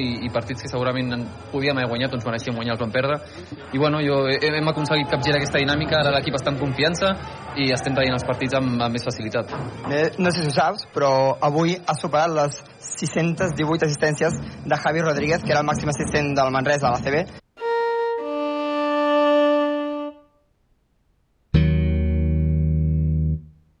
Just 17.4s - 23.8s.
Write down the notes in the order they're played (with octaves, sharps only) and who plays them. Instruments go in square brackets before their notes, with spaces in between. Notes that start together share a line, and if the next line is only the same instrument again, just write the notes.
[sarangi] A#4
D4
[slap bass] D#2 D#3 F#3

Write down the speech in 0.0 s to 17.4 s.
I, i partits que segurament en podíem haver guanyat, doncs mereixíem guanyar, els vam perdre. I bueno, jo, hem, hem aconseguit capgirar aquesta dinàmica, ara l'equip està en confiança i estem traient els partits amb, amb més facilitat. Eh, No sé si ho saps, però avui ha superat les 618 assistències de Javi Rodríguez, que era el màxim assistent del Manresa a l'ACB,